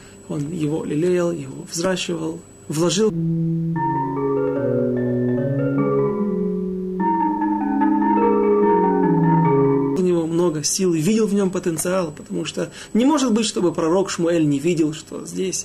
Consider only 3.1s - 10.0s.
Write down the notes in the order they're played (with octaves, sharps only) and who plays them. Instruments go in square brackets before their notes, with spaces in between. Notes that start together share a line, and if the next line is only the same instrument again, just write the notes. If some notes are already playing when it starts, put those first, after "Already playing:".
Already playing: [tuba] E3
[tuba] C#3 [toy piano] E4
[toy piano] F#4
G#4
B4
B4
[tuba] B2 [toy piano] C#5
[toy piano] D#5
D#5
[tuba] C#3 [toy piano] C#5
[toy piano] B4
[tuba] G#3 [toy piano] G#4
[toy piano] F#4
[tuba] F#3
[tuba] G#3 [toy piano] E4
[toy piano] D#4
D#4
C#4
D#4
E4
A#4
G#4
G#4
[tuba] F#3 [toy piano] E4
[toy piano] C#4
[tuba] E3 [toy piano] D#4
[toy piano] E4
[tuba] C#3 [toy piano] G#4
[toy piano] F#4